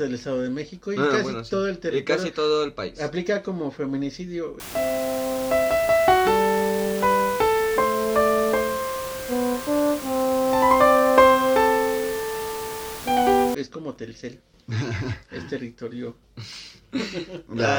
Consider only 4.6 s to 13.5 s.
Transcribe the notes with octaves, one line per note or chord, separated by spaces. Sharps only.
C4 E5
E5
E5
E5
F#4 F#5
G3 A4 A5
B4 B5
A4 A5
A3 C5 C6
D5 D6
C5 C6
B3
D4
C4
A5
B5
C6
D5 D6
C5 C6
A4 A5
B3 G5
F#5
G4 G5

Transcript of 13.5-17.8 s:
es como Telcel. es territorio. La